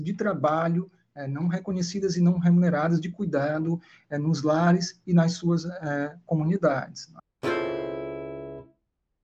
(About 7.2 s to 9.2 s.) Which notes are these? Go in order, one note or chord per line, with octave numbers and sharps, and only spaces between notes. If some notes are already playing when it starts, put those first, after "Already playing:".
C#2 E4 F4 A4 C5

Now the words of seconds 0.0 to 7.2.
de trabalho é, não reconhecidas e não remuneradas de cuidado é, nos lares e nas suas é, comunidades.